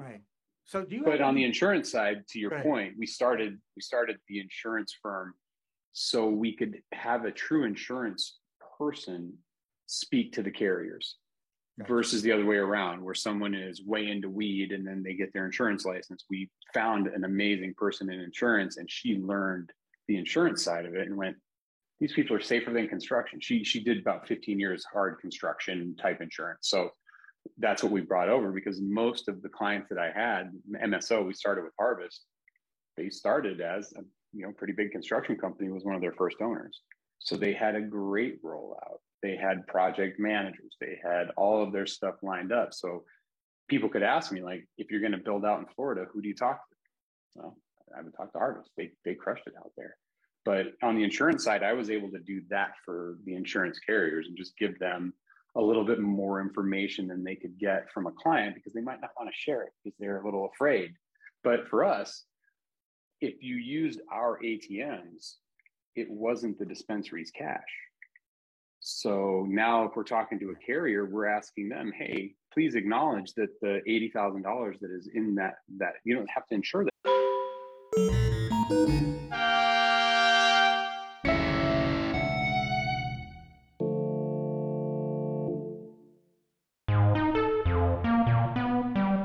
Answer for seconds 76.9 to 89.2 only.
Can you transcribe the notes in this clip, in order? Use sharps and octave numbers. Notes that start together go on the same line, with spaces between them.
G4 C5 B5
F#3 A4
B1 A#2
A2
A3 A#5
D#4 B4
A1 D3 D4
A#3 G4 F5 G5
F#1 D2 C#3 C#4 E4 E5 C#7
E1 C#2 D4 F#5
D3 F3 A3
G#2
D#4
A4
F2
A#3
A#2
B3
G3